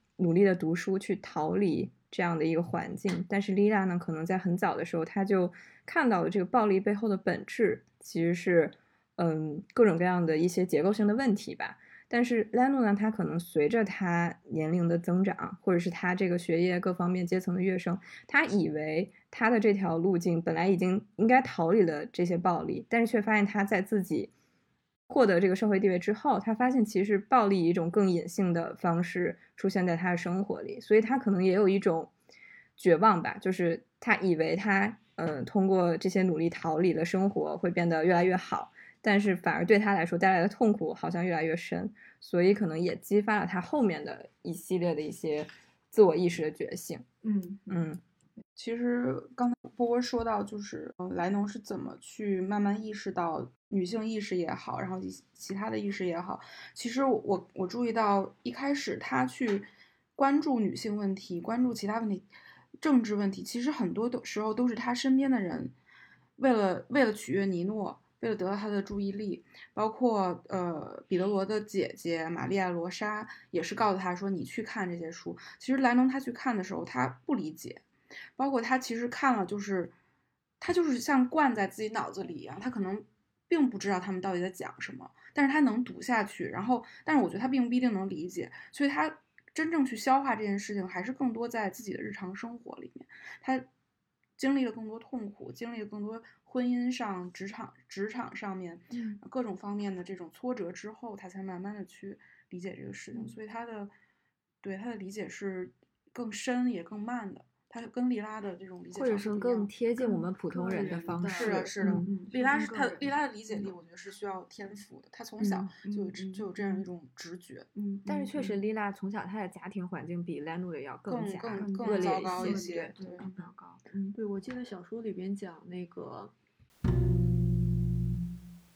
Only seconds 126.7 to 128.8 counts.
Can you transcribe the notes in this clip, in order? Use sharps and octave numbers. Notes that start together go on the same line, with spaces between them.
B1 F3